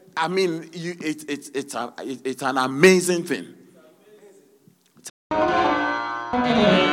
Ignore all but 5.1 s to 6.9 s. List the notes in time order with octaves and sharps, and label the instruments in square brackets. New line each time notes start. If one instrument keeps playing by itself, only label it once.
[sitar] G#2 [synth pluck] D#4
[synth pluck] F4
[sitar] G#2
[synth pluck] F4
[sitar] A#2 [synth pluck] D4
[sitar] B2 [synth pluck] B3
[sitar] B2 D#3
[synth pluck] A#3
[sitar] B2 D#3 [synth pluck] G#3
[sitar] D3 F3 [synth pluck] F#3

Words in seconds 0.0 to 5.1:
I mean, you, it, it, it's, a, it, it's an amazing thing. It's